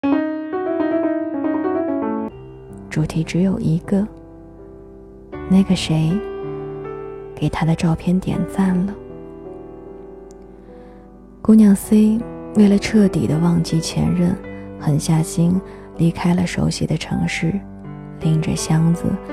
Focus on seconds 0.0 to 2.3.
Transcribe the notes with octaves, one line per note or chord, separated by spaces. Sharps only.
C#4
D#4
F#4
E4
D#4
E4
D#4
C#4
D#4
D#4
F#4
E4
C#4
A3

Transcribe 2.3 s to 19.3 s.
主题只有一个：那个谁给他的照片点赞了。姑娘 C 为了彻底的忘记前任，狠下心离开了熟悉的城市，拎着箱子